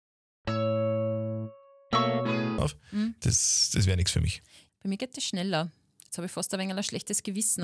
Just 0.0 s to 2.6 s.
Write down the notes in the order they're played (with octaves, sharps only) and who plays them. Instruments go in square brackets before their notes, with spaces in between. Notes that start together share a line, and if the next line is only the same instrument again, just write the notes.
[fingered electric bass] A2 [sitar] C#5 [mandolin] E6
[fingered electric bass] B2 [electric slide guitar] A3 A#3 [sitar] C#5 [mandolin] C#6 E6
[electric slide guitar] A2 [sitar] C#4 G#4 B4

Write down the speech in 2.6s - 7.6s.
auf. Mhm. Das, das wäre nichts für mich. Bei mir geht das schneller. Jetzt habe ich fast ein wenig ein schlechtes Gewissen.